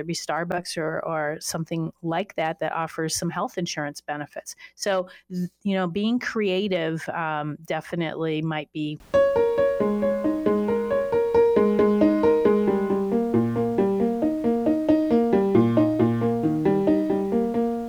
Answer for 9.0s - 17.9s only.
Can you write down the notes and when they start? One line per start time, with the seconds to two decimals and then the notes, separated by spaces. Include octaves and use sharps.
9.14 C#5
9.36 A#4
9.58 C#5
9.80 G#3
10.02 C#5
10.24 D#4
10.46 G#3
10.68 A#4
10.91 C#5
11.12 A#4
11.34 A#4
11.56 G#3
11.79 G#3
12.01 D#4
12.23 A#4
12.45 G#3
12.67 G3
12.90 G3
13.12 A#3
13.34 A#2
13.56 A#3
13.78 G3
14.00 A#3
14.22 D#4
14.44 A#3
14.66 D#4
14.89 D#4
15.11 A#3
15.33 G3
15.55 A#2
15.77 D#4
15.99 A#2
16.21 A#3
16.43 D#3
16.65 G3
16.87 D#4
17.10 G3
17.32 A#3
17.54 A#3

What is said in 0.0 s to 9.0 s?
it be Starbucks or, or something like that that offers some health insurance benefits. So, you know, being creative um, definitely might be